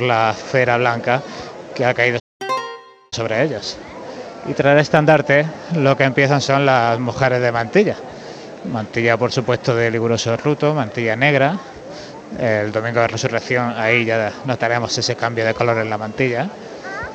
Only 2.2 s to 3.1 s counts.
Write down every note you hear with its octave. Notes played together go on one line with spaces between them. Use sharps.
G4
C5
A#4